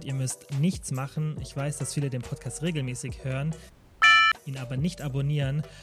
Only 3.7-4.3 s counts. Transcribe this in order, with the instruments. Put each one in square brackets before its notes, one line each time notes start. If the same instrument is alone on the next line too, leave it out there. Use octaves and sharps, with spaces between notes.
[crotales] E6 A6 D7 F#7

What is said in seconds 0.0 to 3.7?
Ihr müsst nichts machen. Ich weiß, dass viele den Podcast regelmäßig hören,